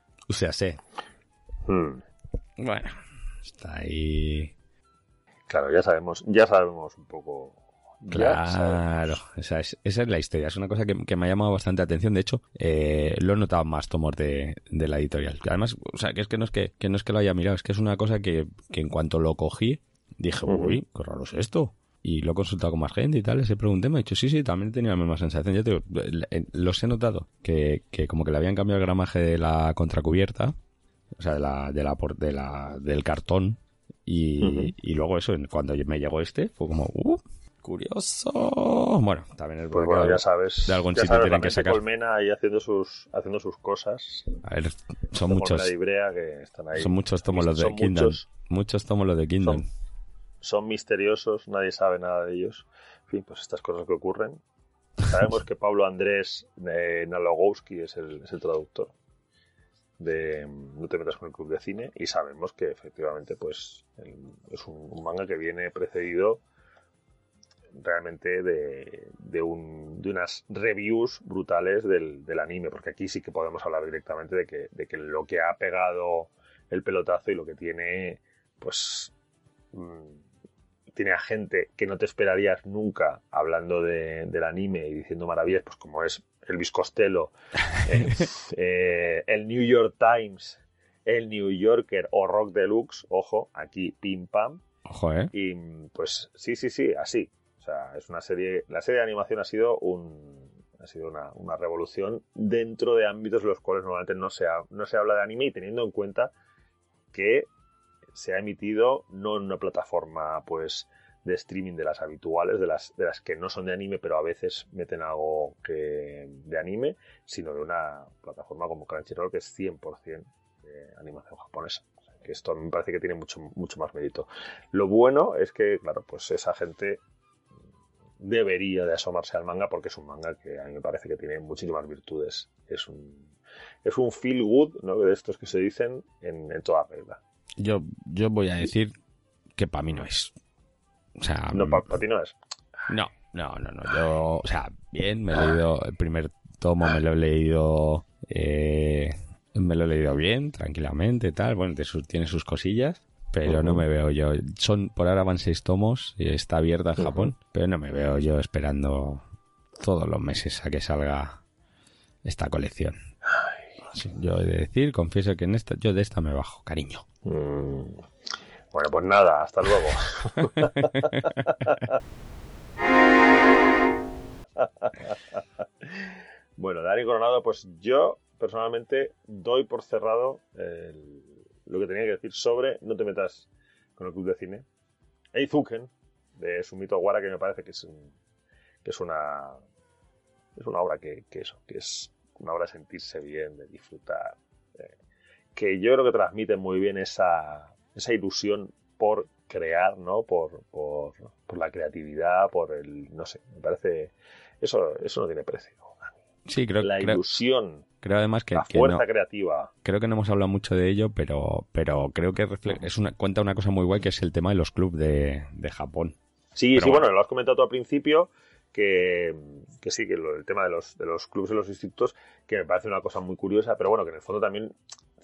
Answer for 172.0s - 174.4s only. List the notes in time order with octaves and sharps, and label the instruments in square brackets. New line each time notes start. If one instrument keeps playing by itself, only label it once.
[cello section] C4 D#4 F4 F#4 G#4 A#4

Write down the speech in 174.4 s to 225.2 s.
bueno, Dani Coronado, pues yo personalmente doy por cerrado lo que tenía que decir sobre No te metas con el club de cine. Eizuken, de Sumito Aguara, que me parece que es, que es una es una obra que, eso, que es una obra de sentirse bien, de disfrutar, que yo creo que transmite muy bien esa ilusión por crear, ¿no? Por, por, la creatividad, por el, no sé, me parece, eso, eso no tiene precio. Sí, creo La ilusión. Creo además que. La fuerza creativa. Creo que no hemos hablado mucho de ello, pero, pero creo que es una, cuenta una cosa muy guay que es el tema de los clubes de, de Japón. Sí, sí, bueno. lo has comentado tú al principio, que, que sí, que el tema de los, de los clubes y los institutos, que me parece una cosa muy curiosa, pero bueno, que en el fondo también, en